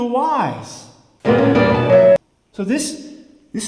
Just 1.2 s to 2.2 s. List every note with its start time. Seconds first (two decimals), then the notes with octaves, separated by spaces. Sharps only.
1.25 D2 G2 A#2 G#3 A#3 B3
1.38 D3 C#4
1.55 E2 G3 A#3 B3 D4
1.70 B2 A5
1.89 F#3 E5